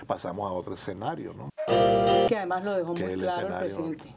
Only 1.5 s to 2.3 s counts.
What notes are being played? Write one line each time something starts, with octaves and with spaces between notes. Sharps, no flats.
D#5
C2 A#2 G3 C4 F5
A#2 G3 C4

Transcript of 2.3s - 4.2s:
Que además lo dejó Que muy el claro el presidente.